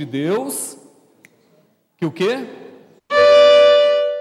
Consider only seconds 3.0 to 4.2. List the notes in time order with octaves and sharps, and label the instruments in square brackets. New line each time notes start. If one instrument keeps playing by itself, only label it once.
[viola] B4 D5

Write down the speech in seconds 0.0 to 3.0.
Deus, que o quê?